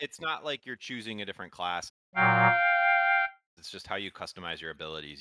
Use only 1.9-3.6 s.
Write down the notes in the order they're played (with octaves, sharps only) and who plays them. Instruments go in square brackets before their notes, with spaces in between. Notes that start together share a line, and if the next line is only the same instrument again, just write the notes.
[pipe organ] A#2 F#3 F5 G5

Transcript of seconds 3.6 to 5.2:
It's just how you customize your abilities.